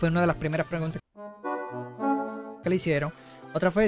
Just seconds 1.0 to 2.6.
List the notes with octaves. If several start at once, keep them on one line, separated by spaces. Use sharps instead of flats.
G#3
D4 F#4 B4
B2
A3 C#4
A3